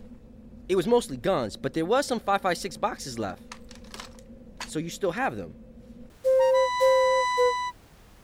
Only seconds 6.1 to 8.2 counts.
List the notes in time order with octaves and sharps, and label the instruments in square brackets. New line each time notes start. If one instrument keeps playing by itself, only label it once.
[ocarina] C5
[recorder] A#5
B5
[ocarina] C5
B4